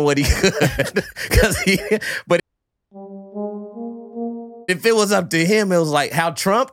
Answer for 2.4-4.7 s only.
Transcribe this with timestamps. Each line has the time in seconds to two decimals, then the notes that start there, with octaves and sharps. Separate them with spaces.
2.93 G3
3.35 G#3
3.75 A#3
4.14 A#3